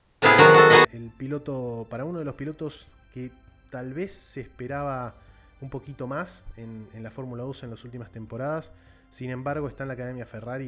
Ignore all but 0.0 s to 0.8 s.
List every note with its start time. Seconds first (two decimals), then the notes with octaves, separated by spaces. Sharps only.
0.22 A2 C3 B3 E4 G#4 F5
0.38 D#3 F3 F#3 F#4
0.54 F#4 A4
0.70 B3 D#4 F#4 G#4 B4 D#5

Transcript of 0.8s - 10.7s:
el piloto, para uno de los pilotos que tal vez se esperaba un poquito más en, en la Fórmula 2 en las últimas temporadas. Sin embargo, está en la Academia Ferrari